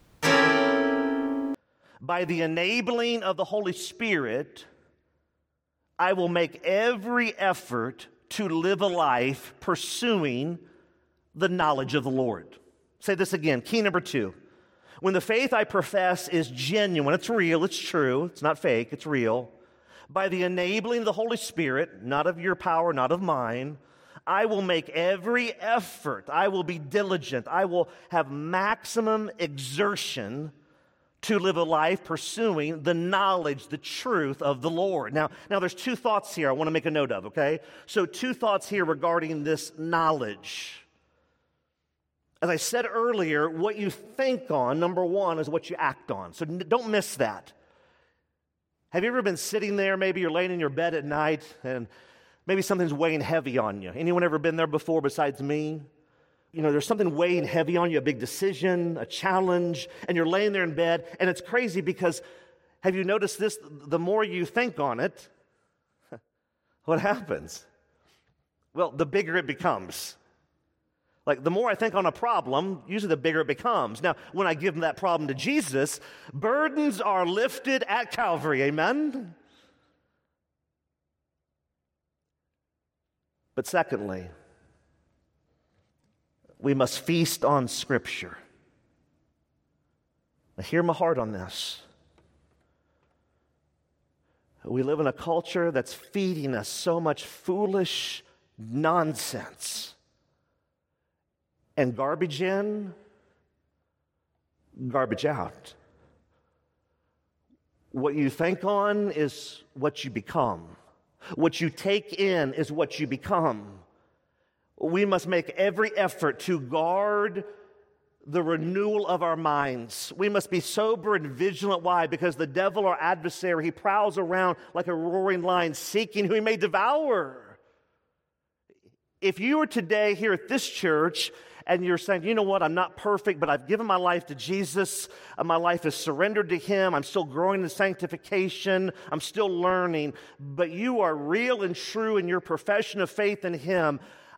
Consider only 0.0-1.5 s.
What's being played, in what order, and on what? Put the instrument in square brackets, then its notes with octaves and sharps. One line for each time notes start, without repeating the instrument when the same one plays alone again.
[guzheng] C4 C#4 E4 G4 A4 A#4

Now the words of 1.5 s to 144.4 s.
by the enabling of the Holy Spirit, I will make every effort to live a life pursuing the knowledge of the Lord. Say this again. Key number two. When the faith I profess is genuine, it's real, it's true, it's not fake, it's real, by the enabling of the Holy Spirit, not of your power, not of mine, I will make every effort. I will be diligent. I will have maximum exertion to live a life pursuing the knowledge, the truth of the Lord. Now, now there's two thoughts here I want to make a note of, okay? So two thoughts here regarding this knowledge. As I said earlier, what you think on, number one, is what you act on. So don't miss that. Have you ever been sitting there, maybe you're laying in your bed at night and maybe something's weighing heavy on you? Anyone ever been there before besides me? You know, there's something weighing heavy on you, a big decision, a challenge, and you're laying there in bed, and it's crazy because have you noticed this? The more you think on it, what happens? Well, the bigger it becomes. Like, the more I think on a problem, usually the bigger it becomes. Now, when I give that problem to Jesus, burdens are lifted at Calvary. Amen? But secondly, we must feast on Scripture. Now, hear my heart on this. We live in a culture that's feeding us so much foolish nonsense and garbage in, garbage out. What you think on is what you become. What you take in is what you become. We must make every effort to guard the renewal of our minds. We must be sober and vigilant. Why? Because the devil, our adversary, he prowls around like a roaring lion seeking who he may devour. If you are today here at this church and you're saying, you know what, I'm not perfect, but I've given my life to Jesus. Uh, my life is surrendered to Him. I'm still growing in sanctification. I'm still learning. But you are real and true in your profession of faith in Him.